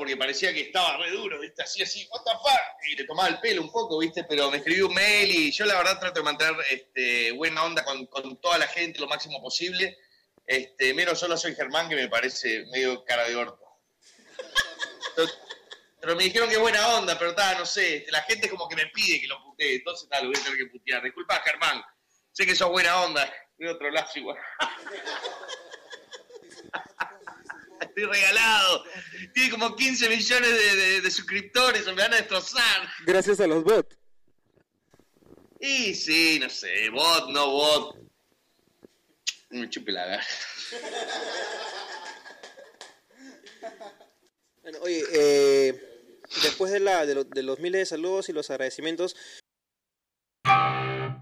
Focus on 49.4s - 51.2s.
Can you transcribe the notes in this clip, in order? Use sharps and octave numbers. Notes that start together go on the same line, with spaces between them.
C2 G5 C#6 D6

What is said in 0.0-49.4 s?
porque parecía que estaba re duro, ¿viste? Así, así, what y le tomaba el pelo un poco, ¿viste? Pero me escribió un mail y yo la verdad trato de mantener este, buena onda con, toda la gente lo máximo posible. Este, menos solo soy Germán, que me parece medio cara de orto. Pero me dijeron que buena onda, pero tal, no sé, la gente como que me pide que lo putee, entonces tal, lo voy a tener que putear. Disculpa, Germán, sé que sos buena onda, de otro lado igual. Estoy regalado. Tiene como 15 millones de, de- de suscriptores, me van a destrozar. Gracias a los bots. Y sí, no sé, bot, no bot. Me chupe la. Bueno, oye, eh, después de, la, de, lo- de los miles de saludos y los agradecimientos,